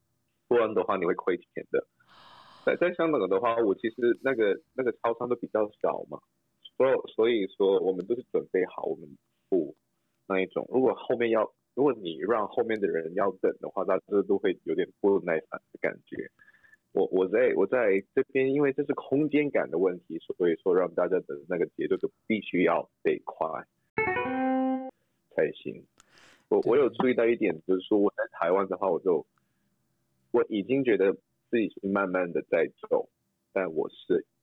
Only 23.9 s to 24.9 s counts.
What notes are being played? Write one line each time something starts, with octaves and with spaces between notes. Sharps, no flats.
A4
F#4
B4
C4